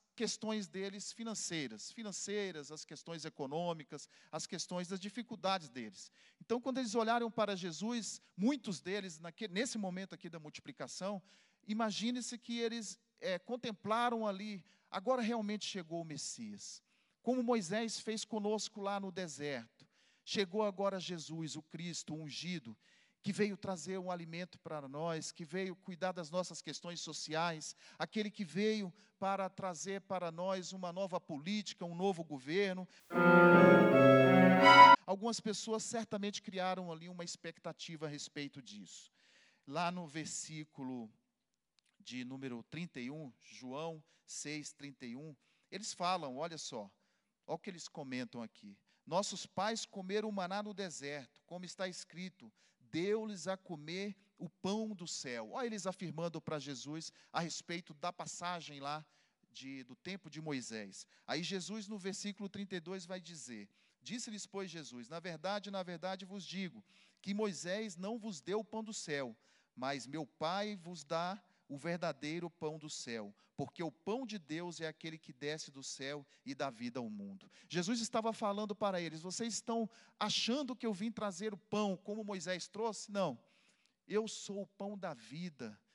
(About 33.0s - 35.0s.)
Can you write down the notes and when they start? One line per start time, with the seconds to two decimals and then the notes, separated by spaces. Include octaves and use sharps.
33.13 F3 F#3 B3
33.51 C2 G#3 C#5
33.92 C3 C#5 E5
34.24 F#3
34.60 C#4 E5 F#5 A#5 B5